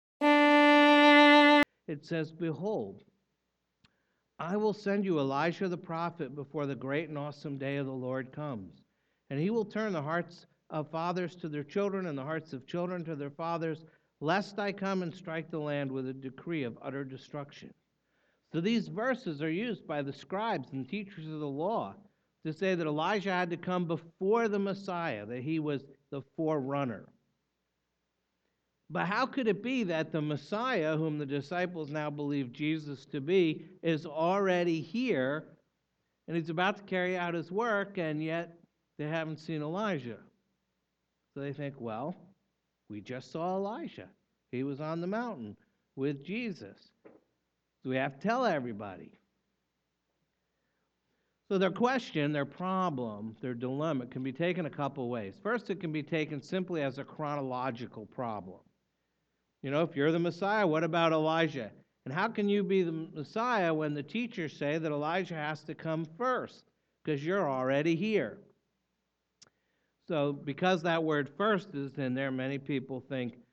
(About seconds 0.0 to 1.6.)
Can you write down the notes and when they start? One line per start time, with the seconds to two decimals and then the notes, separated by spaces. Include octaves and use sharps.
0.23 D4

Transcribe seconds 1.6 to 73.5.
it says, Behold, I will send you Elijah the prophet before the great and awesome day of the Lord comes. And he will turn the hearts of fathers to their children and the hearts of children to their fathers, lest I come and strike the land with a decree of utter destruction. So these verses are used by the scribes and teachers of the law to say that Elijah had to come before the Messiah, that he was the forerunner. But how could it be that the Messiah, whom the disciples now believe Jesus to be, is already here and he's about to carry out his work, and yet they haven't seen Elijah? So they think, well, we just saw Elijah. He was on the mountain with Jesus. So we have to tell everybody. So their question, their problem, their dilemma can be taken a couple ways. First, it can be taken simply as a chronological problem. You know, if you're the Messiah, what about Elijah? And how can you be the Messiah when the teachers say that Elijah has to come first? Because you're already here. So, because that word first is in there, many people think